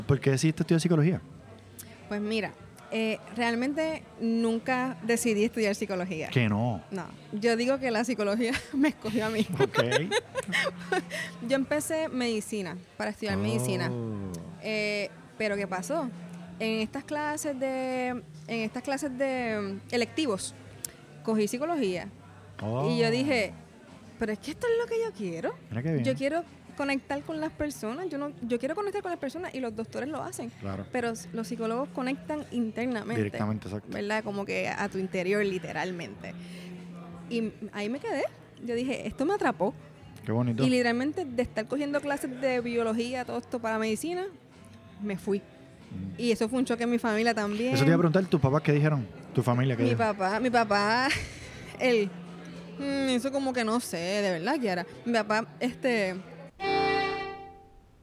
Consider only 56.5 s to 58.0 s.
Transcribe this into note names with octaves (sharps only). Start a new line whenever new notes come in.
F2 D3 G4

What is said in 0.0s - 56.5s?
¿Por qué decidiste estudiar psicología? Pues mira, eh, realmente nunca decidí estudiar psicología. Que no. No, yo digo que la psicología me escogió a mí. Ok. Yo empecé medicina, para estudiar medicina. Oh. Eh, pero ¿qué pasó? En estas clases de, en estas clases de mm, electivos, cogí psicología. Oh. Y yo dije, pero es que esto es lo que yo quiero. Yo quiero conectar con las personas. Yo no, yo quiero conectar con las personas y los doctores lo hacen. Claro. Pero los psicólogos conectan internamente. Directamente, exacto. ¿Verdad? Como que a tu interior, literalmente. Y ahí me quedé. Yo dije, esto me atrapó. Qué bonito. Y literalmente de estar cogiendo clases de biología, todo esto para medicina, me fui. Mm. Y eso fue un choque en mi familia también. Eso te iba a preguntar, ¿tus papás qué dijeron? ¿Tu familia qué Mi dijo? papá, mi papá, él, mm, eso como que no sé, de verdad, Kiara. Mi papá, este,